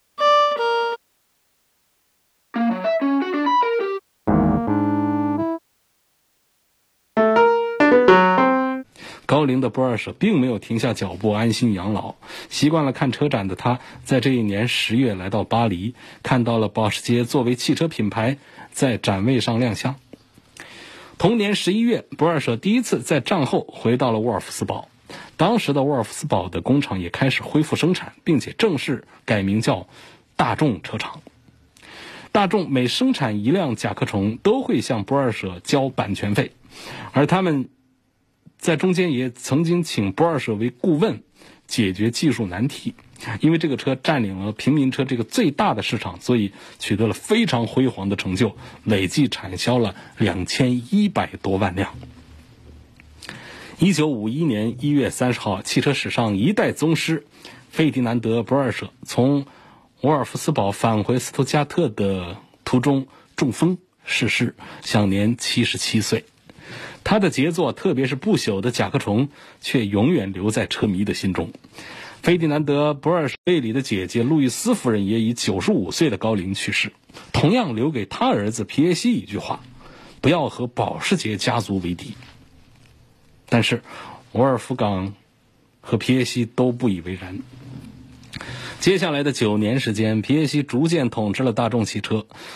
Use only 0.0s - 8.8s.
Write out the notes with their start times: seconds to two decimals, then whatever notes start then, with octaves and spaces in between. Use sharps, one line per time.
0.19 D5
0.58 A#4
2.56 A#3
2.71 F#3
2.84 E5
3.01 C#4
3.22 F#4
3.34 D4
3.46 B5
3.63 A#4
3.80 G4
4.27 G#1 E2 G#2 A#3
4.67 G#2 D4
5.38 E4
7.17 A3
7.36 A#4
7.80 D4
7.91 B3
8.08 F#3
8.38 C4